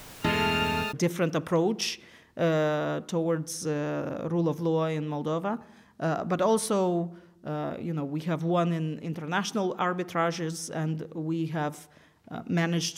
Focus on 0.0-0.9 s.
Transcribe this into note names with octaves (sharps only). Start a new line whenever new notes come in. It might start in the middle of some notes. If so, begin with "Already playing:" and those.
E2 G2 B2 G#3 A3 A5 D#6 F6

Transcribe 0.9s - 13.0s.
different approach towards uh, rule of law in Moldova, uh, but also you know we have won in international arbitrages and we have managed